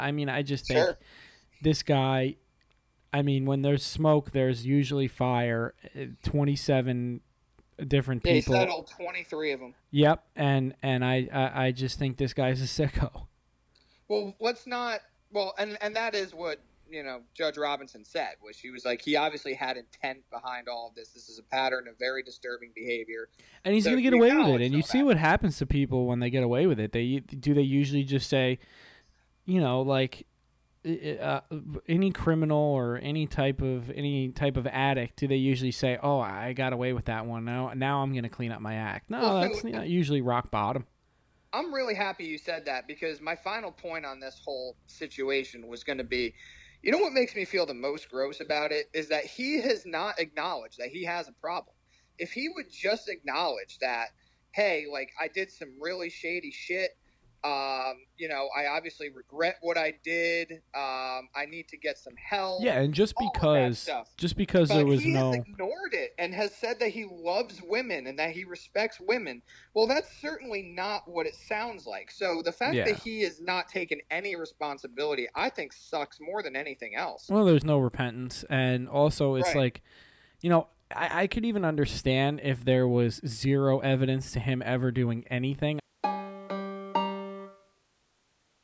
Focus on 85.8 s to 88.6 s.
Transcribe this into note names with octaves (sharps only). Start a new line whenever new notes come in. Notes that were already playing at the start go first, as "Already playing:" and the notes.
G3 G#5
G3
G3 A#5